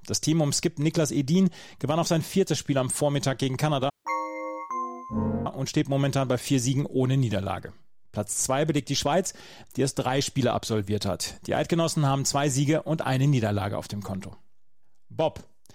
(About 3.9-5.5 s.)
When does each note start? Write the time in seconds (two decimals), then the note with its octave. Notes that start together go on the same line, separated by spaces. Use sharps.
4.07 D#4 C5 A#5 C#6 C7
4.71 B3 F4 C6
5.11 F#1 F2 C#3 A3 A#3 C4 C5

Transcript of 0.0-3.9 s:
Das Team um Skip Niklas Edin gewann auf sein viertes Spiel am Vormittag gegen Kanada